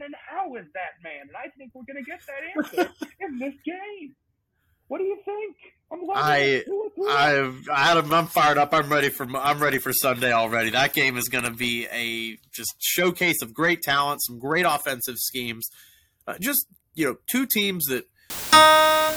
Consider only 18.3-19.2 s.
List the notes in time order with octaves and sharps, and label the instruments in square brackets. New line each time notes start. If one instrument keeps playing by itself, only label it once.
[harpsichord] D#4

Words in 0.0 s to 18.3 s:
And how is that man? And I think we're going to get that answer in this game. What do you think? I'm I, I, Adam, I'm fired up. I'm ready for. I'm ready for Sunday already. That game is going to be a just showcase of great talent, some great offensive schemes. Uh, just you know, two teams that